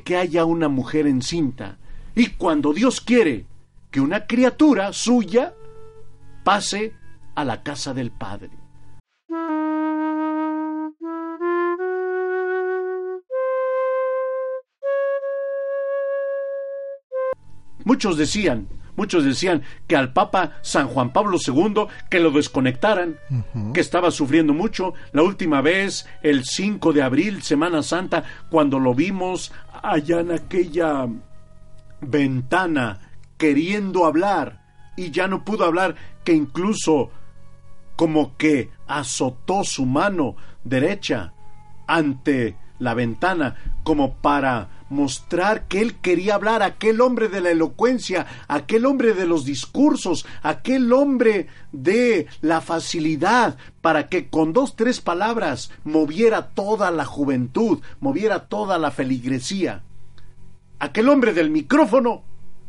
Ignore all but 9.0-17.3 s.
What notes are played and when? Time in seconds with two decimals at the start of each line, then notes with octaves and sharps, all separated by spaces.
9.30 E4
9.48 D#4
11.01 E4
11.39 F4
11.78 F#4
13.31 C5
14.83 C#5
15.21 C#5
17.12 C5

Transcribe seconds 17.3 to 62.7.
Muchos decían, muchos decían que al Papa San Juan Pablo II que lo desconectaran, que estaba sufriendo mucho. La última vez, el 5 de abril, Semana Santa, cuando lo vimos allá en aquella ventana queriendo hablar y ya no pudo hablar, que incluso como que azotó su mano derecha ante la ventana como para mostrar que él quería hablar, aquel hombre de la elocuencia, aquel hombre de los discursos, aquel hombre de la facilidad, para que con dos, tres palabras moviera toda la juventud, moviera toda la feligresía. Aquel hombre del micrófono